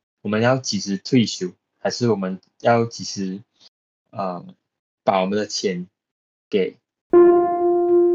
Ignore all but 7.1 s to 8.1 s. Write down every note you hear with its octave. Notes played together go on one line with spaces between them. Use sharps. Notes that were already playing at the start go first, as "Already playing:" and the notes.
F4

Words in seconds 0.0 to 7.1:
我们要及时退休，还是我们要及时，呃，把我们的钱给